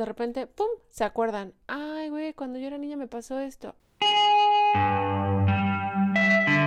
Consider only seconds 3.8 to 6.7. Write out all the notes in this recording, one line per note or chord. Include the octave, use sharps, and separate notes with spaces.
G#4
G2
G3
E5
D3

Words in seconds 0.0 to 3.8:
repente, ¡pum!, se acuerdan. Ay, güey, cuando yo era niña me pasó esto.